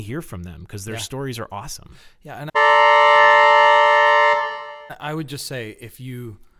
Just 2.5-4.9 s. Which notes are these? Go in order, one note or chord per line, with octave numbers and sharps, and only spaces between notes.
A4 D5 A#5 C6